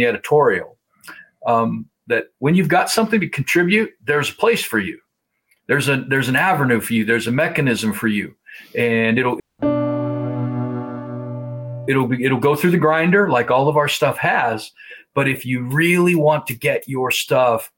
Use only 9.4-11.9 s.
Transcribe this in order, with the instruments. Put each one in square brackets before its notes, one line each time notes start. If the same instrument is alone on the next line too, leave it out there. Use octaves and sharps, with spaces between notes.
[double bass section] B2 [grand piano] D4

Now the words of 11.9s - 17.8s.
it'll be, it'll go through the grinder like all of our stuff has. But if you really want to get your stuff